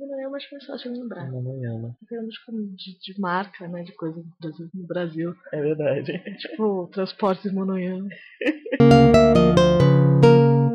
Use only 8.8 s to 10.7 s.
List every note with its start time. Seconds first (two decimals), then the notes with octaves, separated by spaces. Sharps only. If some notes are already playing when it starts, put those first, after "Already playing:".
Already playing: C#3 A#3
8.91 D2 F5
9.14 E5
9.35 F3 D#5
9.57 C5
9.80 C#3 B4
10.23 A#3 A#4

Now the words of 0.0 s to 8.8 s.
É mais fácil de lembrar. Não me ama. Falando de, de, de marca, né, de coisa no Brasil. No Brasil. É verdade. Tipo, transportes Monoyama.